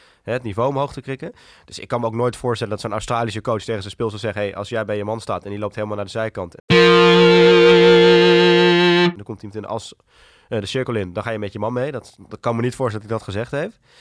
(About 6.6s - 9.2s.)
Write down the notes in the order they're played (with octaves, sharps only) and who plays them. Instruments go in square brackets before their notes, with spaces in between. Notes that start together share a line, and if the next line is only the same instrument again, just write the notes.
[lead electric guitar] F3 [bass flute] A#4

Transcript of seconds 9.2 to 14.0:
dan komt iemand in as uh, de cirkel in, dan ga je met je man mee. Dat, dat kan me niet voorstellen dat hij dat gezegd heeft.